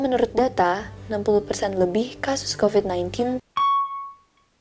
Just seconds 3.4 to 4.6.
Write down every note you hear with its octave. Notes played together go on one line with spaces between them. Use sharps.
C#6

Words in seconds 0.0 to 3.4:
menurut data 60% lebih kasus COVID-19